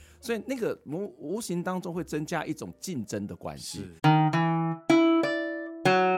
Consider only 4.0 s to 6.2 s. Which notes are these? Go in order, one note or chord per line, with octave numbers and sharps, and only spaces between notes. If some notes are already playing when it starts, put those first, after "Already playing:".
D#3
E3
E4
D5
F#3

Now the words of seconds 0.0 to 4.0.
所以那个无无形当中会增加一种竞争的关系。